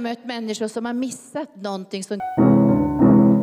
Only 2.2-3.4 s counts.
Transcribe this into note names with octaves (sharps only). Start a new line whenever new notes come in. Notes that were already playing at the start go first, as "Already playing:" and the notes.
Already playing: F#5
C3 E3 G#3 C#4
D2
C3 E3 G#3 C#4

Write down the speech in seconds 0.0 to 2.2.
mött människor som har missat någonting som